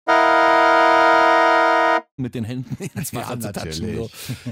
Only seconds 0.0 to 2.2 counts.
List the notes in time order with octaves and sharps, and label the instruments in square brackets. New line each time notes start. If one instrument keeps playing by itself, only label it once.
[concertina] E4 A#4 D#5 F5 F#5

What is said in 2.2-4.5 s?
mit den Händen ins Wasser zu tatschen. So.